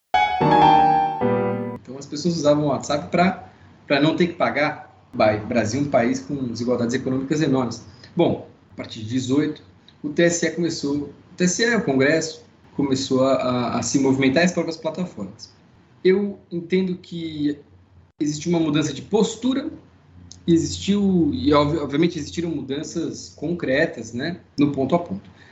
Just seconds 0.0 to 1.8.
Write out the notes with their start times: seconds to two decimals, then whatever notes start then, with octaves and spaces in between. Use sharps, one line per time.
0.14 F#5 G#5
0.40 D#3 F#3 A#3 D4 A5
0.51 G#5
0.62 G5 A5
1.21 A#2 G3 B3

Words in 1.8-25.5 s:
Então as pessoas usavam o WhatsApp para não ter que pagar. Brasil é um país com desigualdades econômicas enormes. Bom, a partir de 18, o TSE começou, o TSE, o Congresso, começou a, a se movimentar as próprias plataformas. Eu entendo que existe uma mudança de postura existiu, e obviamente existiram mudanças concretas, né, no ponto a ponto.